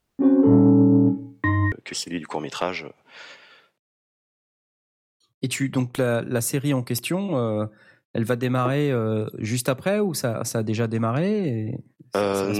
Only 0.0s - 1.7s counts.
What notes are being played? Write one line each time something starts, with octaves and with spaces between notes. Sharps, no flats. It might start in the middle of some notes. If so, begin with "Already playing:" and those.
C4 C#4 F#4 C5
A#2 G3 C#4 D#4 A4
G2 D#4 C6 A#6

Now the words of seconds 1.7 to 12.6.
que celui du court métrage. Et tu donc la, la série en question, elle va démarrer euh, juste après ou ça, ça a déjà démarré et Euh,